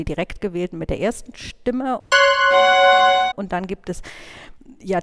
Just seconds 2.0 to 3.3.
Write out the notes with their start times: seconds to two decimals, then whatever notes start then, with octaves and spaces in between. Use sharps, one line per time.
2.12 C#5 C6 F#6
2.51 F#5